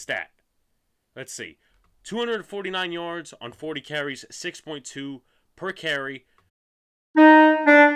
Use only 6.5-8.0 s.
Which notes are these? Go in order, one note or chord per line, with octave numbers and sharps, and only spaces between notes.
D#4
D4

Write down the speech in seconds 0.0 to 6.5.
stat. Let's see. 249 yards on 40 carries, 6.2 per carry,